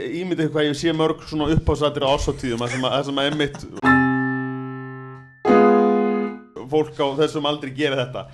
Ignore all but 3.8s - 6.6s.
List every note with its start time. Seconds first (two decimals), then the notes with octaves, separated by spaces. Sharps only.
3.82 C3 G#5 E6 A6
5.45 G#3 B3 F4 G#4